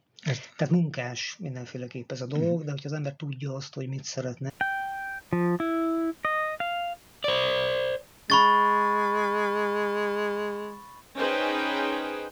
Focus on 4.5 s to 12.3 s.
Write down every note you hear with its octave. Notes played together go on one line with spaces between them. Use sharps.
G5
F3
E4
D#5
F5
C5 D5
G#3 B5 C#6 A6
C#4 D#4 G#4 B4 C5 G5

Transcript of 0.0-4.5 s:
Ezt. Tehát munkás mindenféleképp ez a dolog, mm. de hogyha az ember tudja azt, hogy mit szeretne